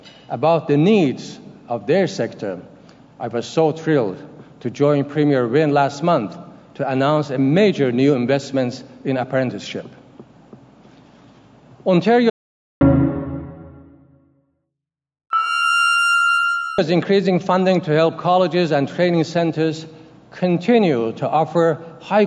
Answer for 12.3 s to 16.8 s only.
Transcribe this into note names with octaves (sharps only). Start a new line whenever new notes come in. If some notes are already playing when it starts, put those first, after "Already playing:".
E2 C#3
E6 F6